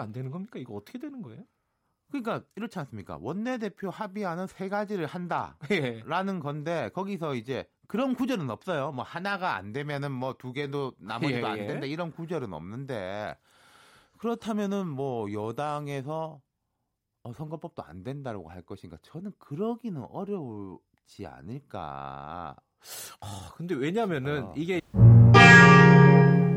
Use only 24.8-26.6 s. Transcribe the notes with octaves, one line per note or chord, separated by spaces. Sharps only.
A#1 F#2 A#2
C#3 F3 A#3 G4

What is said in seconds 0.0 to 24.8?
안 되는 겁니까? 이거 어떻게 되는 거예요? 그러니까 이렇지 않습니까? 원내대표 합의안은 세 가지를 한다. 예. 라는 건데 거기서 이제 그런 구절은 없어요. 뭐 하나가 안 되면은 뭐 두 개도 나머지도 예, 안 예. 된다 이런 구절은 없는데 그렇다면은 뭐 여당에서 어, 선거법도 안 된다라고 할 것인가? 저는 그러기는 어려울지 않을까. 아, 근데 왜냐면은 어, 이게 네.